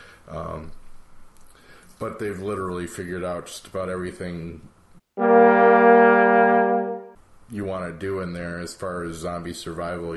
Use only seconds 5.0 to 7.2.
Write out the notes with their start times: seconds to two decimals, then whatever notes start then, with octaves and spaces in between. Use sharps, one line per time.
5.18 G3 A#3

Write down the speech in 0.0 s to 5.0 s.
Um, but they've literally figured out just about everything